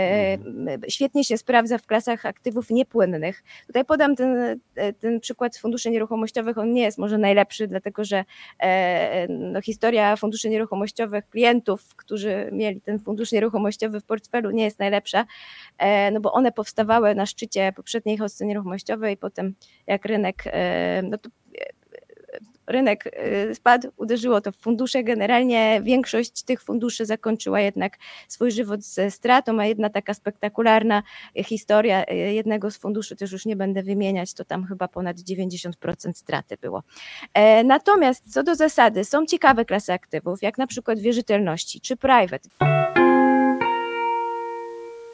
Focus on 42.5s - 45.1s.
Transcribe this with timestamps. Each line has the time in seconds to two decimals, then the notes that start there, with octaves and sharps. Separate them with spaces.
42.61 D3 F#4 E5
42.96 C4 F4 G#4
43.61 A#4 A#5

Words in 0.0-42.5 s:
Świetnie się sprawdza w klasach aktywów niepłynnych. Tutaj podam ten, e, ten przykład funduszy nieruchomościowych. On nie jest może najlepszy, dlatego że e, no, historia funduszy nieruchomościowych, klientów, którzy mieli ten fundusz nieruchomościowy w portfelu, nie jest najlepsza, e, no bo one powstawały na szczycie poprzedniej hossy nieruchomościowej, potem jak rynek, e, no to rynek y, spadł, uderzyło to w fundusze. Generalnie większość tych funduszy zakończyła jednak swój żywot ze stratą, a jedna taka spektakularna historia y, jednego z funduszy, też już nie będę wymieniać, to tam chyba ponad 90% straty było. E, Natomiast co do zasady, są ciekawe klasy aktywów, jak na przykład wierzytelności czy private